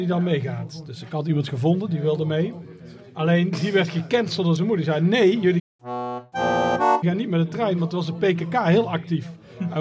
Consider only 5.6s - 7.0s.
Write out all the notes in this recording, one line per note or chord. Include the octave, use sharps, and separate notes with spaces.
B2
E2 A#2 F3 G5
A#3 D4 F#4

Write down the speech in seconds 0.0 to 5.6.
die dan meegaat. Dus ik had iemand gevonden, die wilde mee. Alleen, die werd gecanceld door zijn moeder. Die zei, nee, jullie